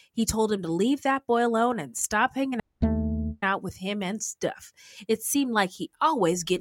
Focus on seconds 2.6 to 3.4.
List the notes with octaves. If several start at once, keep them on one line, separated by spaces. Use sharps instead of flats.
D#2 A3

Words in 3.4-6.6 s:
out with him and stuff. It seemed like he always get